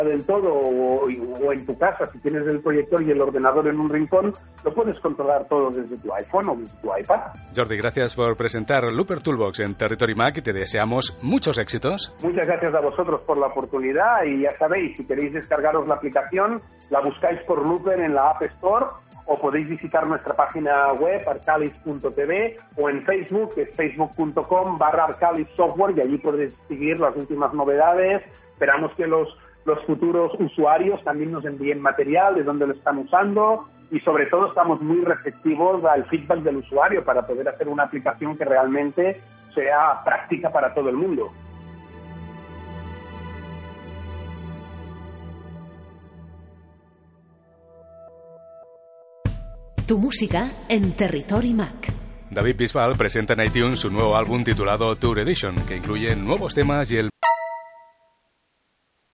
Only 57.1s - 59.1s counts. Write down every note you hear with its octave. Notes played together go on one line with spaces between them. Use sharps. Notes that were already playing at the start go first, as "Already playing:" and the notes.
E5 A#5 B6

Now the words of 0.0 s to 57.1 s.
del todo o, o, en tu casa, si tienes el proyector y el ordenador en un rincón, lo puedes controlar todo desde tu iPhone o desde tu iPad. Jordi, gracias por presentar Looper Toolbox en Territory Mac y te deseamos muchos éxitos. Muchas gracias a vosotros por la oportunidad y ya sabéis, si queréis descargaros la aplicación, la buscáis por Looper en la App Store o podéis visitar nuestra página web arcalis.tv o en Facebook, que es facebook.com barra arcalis software y allí podéis seguir las últimas novedades. Esperamos que los, los futuros usuarios también nos envíen material de dónde lo están usando y sobre todo estamos muy receptivos al feedback del usuario para poder hacer una aplicación que realmente sea práctica para todo el mundo. Tu música en Territory Mac. David Bisbal presenta en iTunes su nuevo álbum titulado Tour Edition, que incluye nuevos temas y el